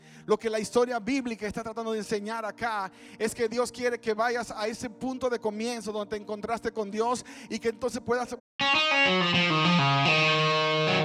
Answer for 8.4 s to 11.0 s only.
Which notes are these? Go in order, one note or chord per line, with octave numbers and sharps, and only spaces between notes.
C#4
D#4
C#4
F#3
F3
F3
D#3
F3
C#3
F3
D#3
F#3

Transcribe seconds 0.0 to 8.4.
Lo que la historia bíblica está tratando de enseñar acá es que Dios quiere que vayas a ese punto de comienzo donde te encontraste con Dios y que entonces puedas